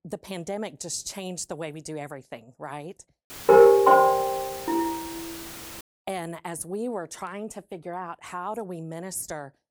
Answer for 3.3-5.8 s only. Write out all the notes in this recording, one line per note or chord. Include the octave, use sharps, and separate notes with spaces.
G4 A#4 C5 C#5 G#5
C5 D5 G5 C6
E4